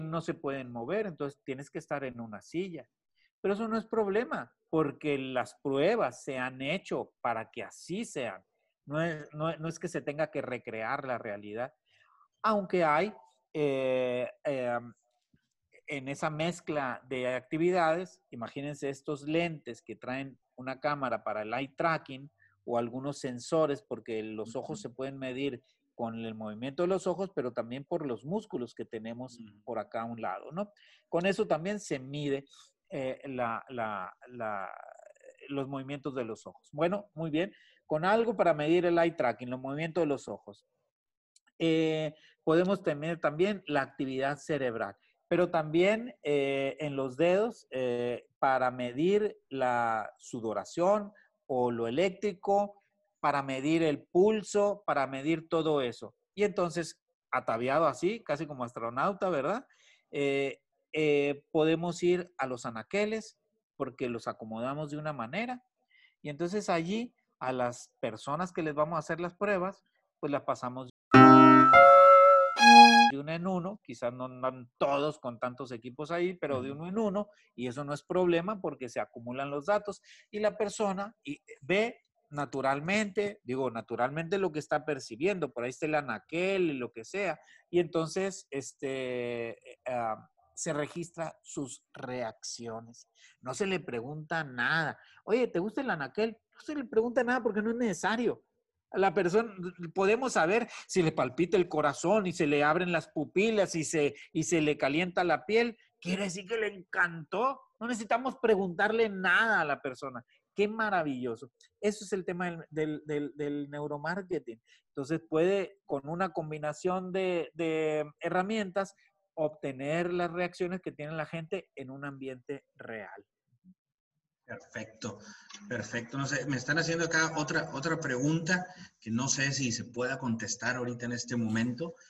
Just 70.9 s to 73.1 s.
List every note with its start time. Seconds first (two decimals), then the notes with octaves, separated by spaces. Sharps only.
71.14 C3 D#4 E6
71.73 C#5 F5
72.59 A#3 G#5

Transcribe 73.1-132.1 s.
de uno en uno, quizás no andan todos con tantos equipos ahí, pero de uno en uno, y eso no es problema porque se acumulan los datos. Y la persona eh, ve naturalmente, digo, naturalmente lo que está percibiendo, por ahí está el anaquel, lo que sea, y entonces este, eh, ah, se registra sus reacciones. No se le pregunta nada. Oye, ¿te gusta el anaquel? No se le pregunta nada porque no es necesario la persona, podemos saber si le palpita el corazón y se le abren las pupilas y se, y se le calienta la piel, quiere decir que le encantó. No necesitamos preguntarle nada a la persona. Qué maravilloso. Eso es el tema del, del, neuromarketing. Entonces puede, con una combinación de herramientas, obtener las reacciones que tiene la gente en un ambiente real. Perfecto, perfecto. No sé, me están haciendo acá otra, otra pregunta que no sé si se pueda contestar ahorita en este momento,